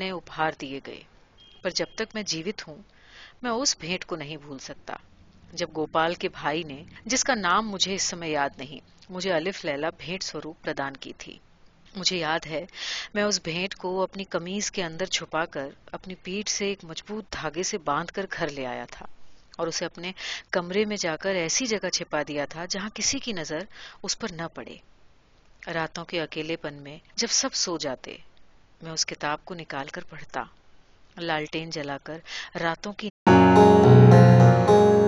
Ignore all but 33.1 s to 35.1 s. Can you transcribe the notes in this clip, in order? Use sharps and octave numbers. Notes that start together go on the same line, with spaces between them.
F#2 A#2 F#3
G#3
B1
F3
A#2
G#3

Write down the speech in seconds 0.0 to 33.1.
نئے اپہار دیے گئے۔ پر جب تک میں جیوت ہوں، میں اس بھیٹ کو نہیں بھول سکتا۔ جب گوپال کے بھائی نے، جس کا نام مجھے اس سمے یاد نہیں، مجھے الف لیلا بھیٹ سوروپ پردان کی تھی۔ مجھے یاد ہے، میں اس بھیٹ کو اپنی کمیز کے اندر چھپا کر اپنی پیٹھ سے ایک مضبوط دھاگے سے باندھ کر گھر لے آیا تھا۔ اور اسے اپنے کمرے میں جا کر ایسی جگہ چھپا دیا تھا جہاں کسی کی نظر اس پر نہ پڑے۔ راتوں کے اکیلے پن میں جب سب سو جاتے، میں اس کتاب کو نکال کر پڑھتا۔ لالٹین جلا کر راتوں کی